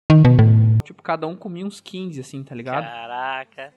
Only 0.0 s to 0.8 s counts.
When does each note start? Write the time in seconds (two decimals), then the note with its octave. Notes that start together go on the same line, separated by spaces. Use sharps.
0.10 D#3
0.25 B2
0.39 A2